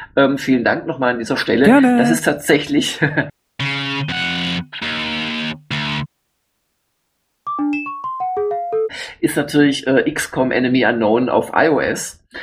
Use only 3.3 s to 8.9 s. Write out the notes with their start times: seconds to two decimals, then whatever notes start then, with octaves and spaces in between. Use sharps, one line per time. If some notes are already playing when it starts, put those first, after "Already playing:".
3.60 C#3
4.09 F2 F#5
4.82 D#2
5.71 D2
7.47 D6
7.59 D4
7.73 E7
7.86 C#6
8.04 C6
8.20 F#5
8.37 G#4
8.51 F5
8.73 A4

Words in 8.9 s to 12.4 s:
ist natürlich äh, XCOM Enemy Unknown auf iOS.